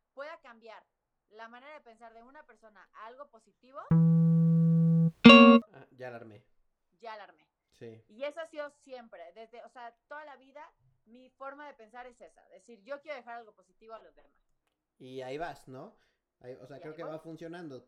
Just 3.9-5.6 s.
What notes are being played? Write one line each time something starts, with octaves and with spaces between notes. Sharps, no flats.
E3
A#3 B3 C#5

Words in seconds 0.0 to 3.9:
pueda cambiar la manera de pensar de una persona a algo positivo.